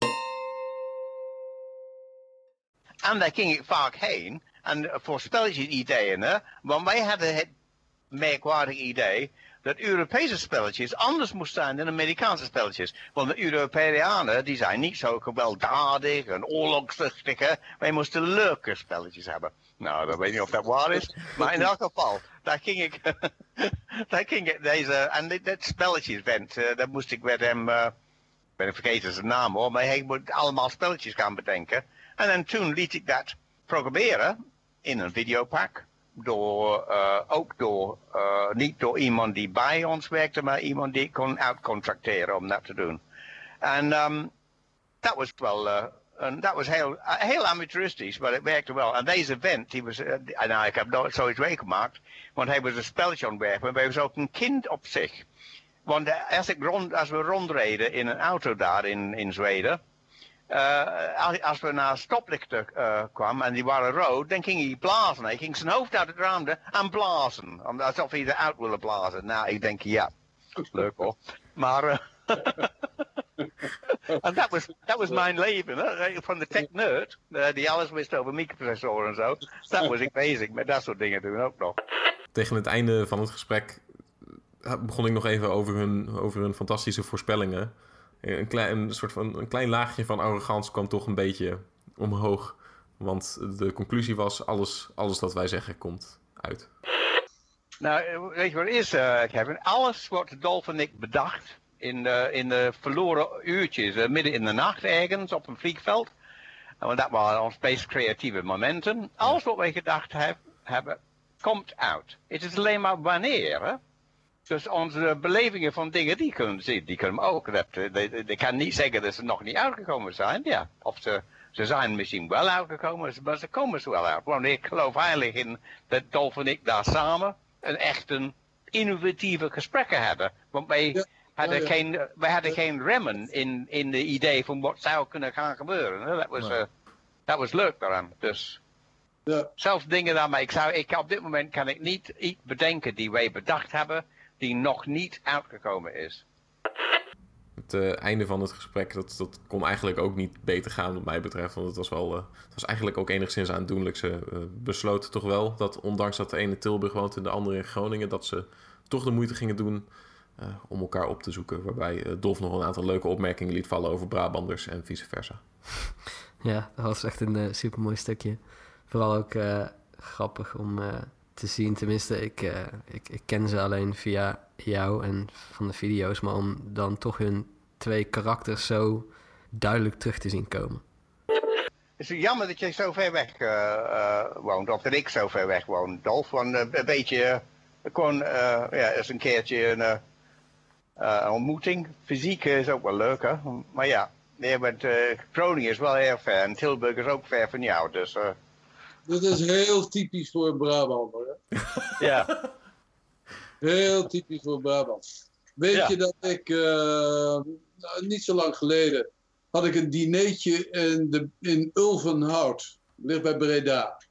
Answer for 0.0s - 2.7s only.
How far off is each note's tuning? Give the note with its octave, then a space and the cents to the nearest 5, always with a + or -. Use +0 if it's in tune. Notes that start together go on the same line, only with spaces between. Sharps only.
C5 +0 A#5 -20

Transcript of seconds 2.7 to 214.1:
En daar ging ik vaak heen. En voor spelletjes ideeën, hè. Want wij hadden het merkwaardig idee dat Europese spelletjes anders moesten zijn dan Amerikaanse spelletjes. Want de Europeanen, die zijn niet zo gewelddadig en oorlogszuchtig. Wij moesten leuke spelletjes hebben. Nou, dat weet ik niet of dat waar is. Maar in elk geval, daar ging ik, daar ging ik deze, en dit spelletjesvent, eh dat moest ik met hem, ik ben vergeten zijn naam hoor, maar hij moet allemaal spelletjes gaan bedenken. En dan toen liet ik dat programmeren in een videopak. Door, eh, ook door, eh, niet door iemand die bij ons werkte, maar iemand die ik kon uitcontracteren om dat te doen. En ehm, dat was wel, eh, en dat was heel, amateuristisch, maar het werkte wel. En deze vent, die was, nou ik heb nooit zoiets meegemaakt, want hij was een spelletje ontwerper, maar hij was ook een kind op zich. Want als, ik rond, als we rondreden in een auto daar in, in Zweden, als, als we naar stoplichten eh, kwamen en die waren rood, dan ging hij blazen. Hij ging zijn hoofd uit het raam en blazen. Om- Alsof hij eruit wilde blazen. Nou, ik denk, ja, leuk hoor. Maar, eh, en dat was, dat was mijn leven, hè? van de tech nerd, eh, die alles wist over microprocessoren en zo. Dat was ik bezig met dat soort dingen doen ook nog. Tegen het einde van het gesprek eh, begon ik nog even over hun, over hun fantastische voorspellingen. Een klein, een soort van, een klein laagje van arrogantie kwam toch een beetje omhoog. Want de conclusie was, alles, alles dat wij zeggen komt uit. Nou, eh, weet je wat het is, eh, Kevin? Alles wat Dolph en ik bedacht in de, in de verloren uurtjes, eh, midden in de nacht ergens op een vliegveld. Want dat waren ons meest creatieve momenten. Alles wat wij gedacht heb- hebben, komt uit. Het is alleen maar wanneer, hè? Dus onze belevingen van dingen, die kunnen die kunnen ook. Dat, ik kan niet zeggen dat ze nog niet uitgekomen zijn. Ja, of ze, ze zijn misschien wel uitgekomen, maar ze komen ze wel uit. Want ik geloof heilig in dat Dolf en ik daar samen een echt een innovatieve gesprekken hebben. Want wij hadden, ja. Geen, wij hadden geen remmen in, in de idee van wat zou kunnen gaan gebeuren. Dat was, uh, dat was leuk daaraan. Dus ja. zelfs dingen daarmee. Ik zou, ik, op dit moment kan ik niet iets bedenken die wij bedacht hebben die nog niet uitgekomen is. Het uh, einde van het gesprek, dat, dat kon eigenlijk ook niet beter gaan wat mij betreft. Want het was, wel, uh, het was eigenlijk ook enigszins aandoenlijk. Ze uh, besloten toch wel dat ondanks dat de ene Tilburg woont en de andere in Groningen... dat ze toch de moeite gingen doen om elkaar op te zoeken. Waarbij Dolf nog een aantal leuke opmerkingen liet vallen over Brabanders en vice versa. Ja, dat was echt een supermooi stukje. Vooral ook grappig om te zien. Tenminste, ik, uh, ik, ik ken ze alleen via jou en van de video's. Maar om dan toch hun twee karakters zo duidelijk terug te zien komen. Het is jammer dat je zo ver weg uh, uh, woont. Of dat ik zo ver weg woon, Dolf. Want een beetje... gewoon, ja, is een keertje een, ontmoeting. Fysiek is ook wel leuk, hè. Maar ja, nee, Groningen is wel heel ver. En Tilburg is ook ver van jou, dus... Dat is heel typisch voor Brabant. Hoor. Ja. Heel typisch voor Brabant. Weet je dat ik uh, niet zo lang geleden had ik een dineetje in, de, in Ulvenhout. Ligt bij Breda.